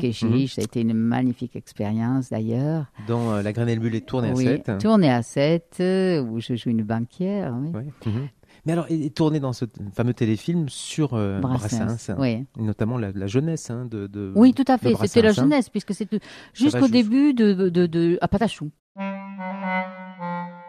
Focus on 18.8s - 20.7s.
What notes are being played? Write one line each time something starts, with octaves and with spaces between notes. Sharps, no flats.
G3
F#3
G3
F#3
F3